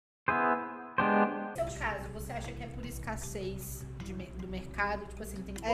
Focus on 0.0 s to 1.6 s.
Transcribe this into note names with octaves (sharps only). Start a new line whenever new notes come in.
B3 E4 G#4 C5
G#3 B3 D4 G4 C5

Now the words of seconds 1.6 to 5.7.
seu caso, você acha que é por escassez de do mercado? Tipo assim, tem É.